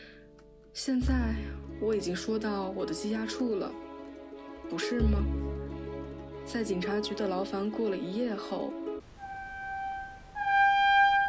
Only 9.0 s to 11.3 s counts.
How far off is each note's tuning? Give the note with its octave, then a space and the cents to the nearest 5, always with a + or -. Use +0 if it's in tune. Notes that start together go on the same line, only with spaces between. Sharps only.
G5 -10
G5 +25